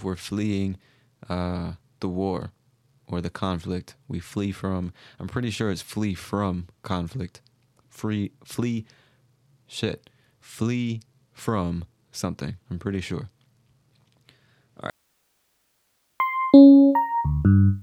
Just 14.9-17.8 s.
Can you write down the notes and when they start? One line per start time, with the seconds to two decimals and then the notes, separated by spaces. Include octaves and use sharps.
16.20 C6
16.54 C#4
16.95 A#5
17.25 D2
17.45 G2